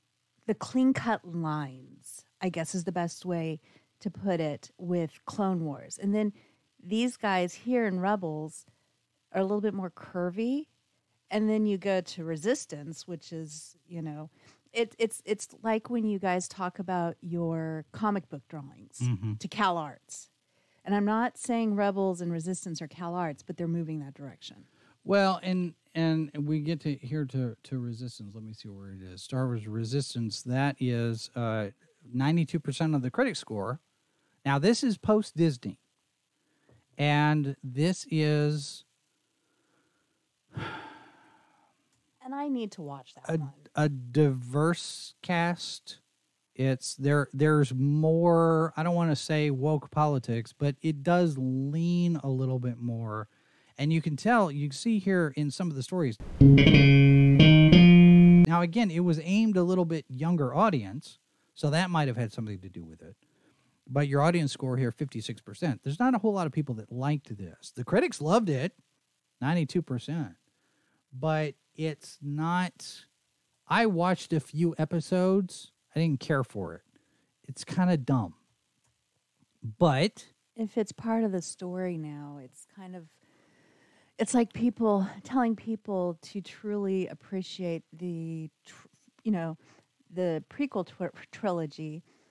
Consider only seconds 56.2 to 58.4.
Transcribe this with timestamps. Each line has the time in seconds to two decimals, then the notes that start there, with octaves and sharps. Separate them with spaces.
56.41 C#3
56.57 C#3
56.66 D#3
56.74 C#3
57.39 D#3
57.72 F3